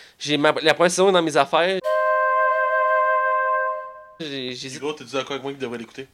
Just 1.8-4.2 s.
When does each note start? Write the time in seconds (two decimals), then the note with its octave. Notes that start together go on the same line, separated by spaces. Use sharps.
1.84 C5 D#5